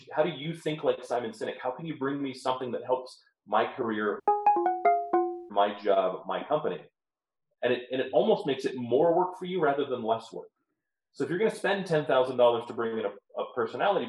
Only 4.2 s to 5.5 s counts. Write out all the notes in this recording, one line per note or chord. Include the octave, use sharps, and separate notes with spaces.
G#4 G#5
G#5
F4
F#5
G#4 F5
F4 F#5